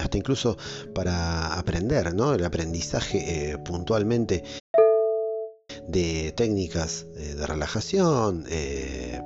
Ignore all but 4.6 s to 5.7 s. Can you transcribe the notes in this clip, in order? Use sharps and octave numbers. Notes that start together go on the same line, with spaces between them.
A4 E5